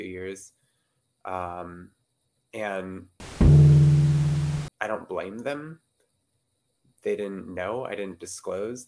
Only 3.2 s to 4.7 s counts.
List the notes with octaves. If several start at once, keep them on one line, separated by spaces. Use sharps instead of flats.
E2 D3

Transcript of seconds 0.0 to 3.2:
years. Um, and